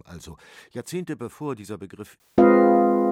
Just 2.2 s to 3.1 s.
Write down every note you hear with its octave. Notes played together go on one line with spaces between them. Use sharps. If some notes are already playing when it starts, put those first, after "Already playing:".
G#3 C4 F4 B4 D#5 F5